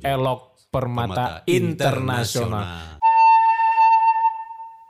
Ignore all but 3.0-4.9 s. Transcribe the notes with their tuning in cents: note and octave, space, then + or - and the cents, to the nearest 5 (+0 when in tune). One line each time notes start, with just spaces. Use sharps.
A5 +35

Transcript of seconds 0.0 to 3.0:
Elok Permata, Permata Internasional.